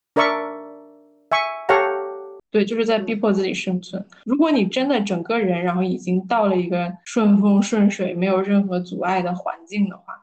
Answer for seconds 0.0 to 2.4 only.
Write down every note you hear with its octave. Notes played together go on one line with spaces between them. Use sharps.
D4 A#4 D5 E5 C#6
E5 G#5 C#6
G4 A4 C#5 F5 F#5 A#5